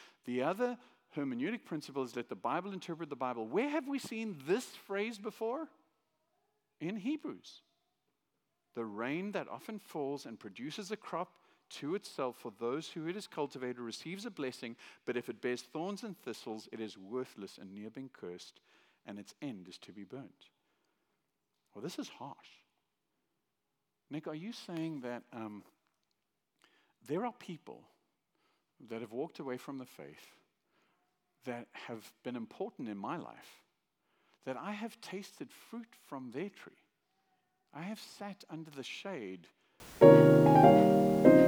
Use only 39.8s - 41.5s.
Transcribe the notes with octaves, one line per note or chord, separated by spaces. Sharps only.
C3 D#3 A#3 C#4 F4 A#4 C#5
G#5
G5
G3 A#3 D#4 C#5 F5
C#3 F3 C4 D#4 C5 D#5